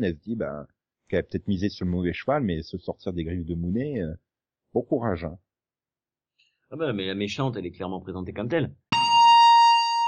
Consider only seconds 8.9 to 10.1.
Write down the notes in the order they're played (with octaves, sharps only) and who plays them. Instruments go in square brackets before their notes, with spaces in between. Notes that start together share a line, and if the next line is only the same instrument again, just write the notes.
[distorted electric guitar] A#5